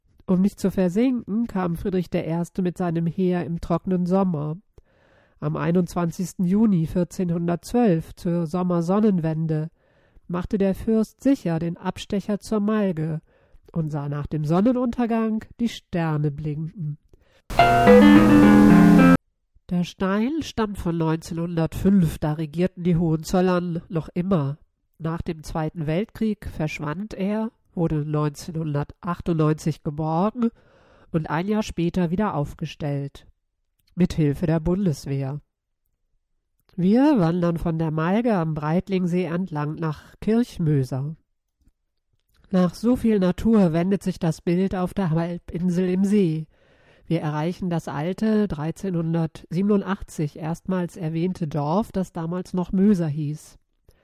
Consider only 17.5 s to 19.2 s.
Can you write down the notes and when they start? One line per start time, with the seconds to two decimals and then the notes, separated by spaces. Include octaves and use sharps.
17.59 B2 F5
17.87 G#3 B4
18.02 D4
18.15 B2 D#4
18.29 D4
18.43 G#3
18.70 F3
18.99 C4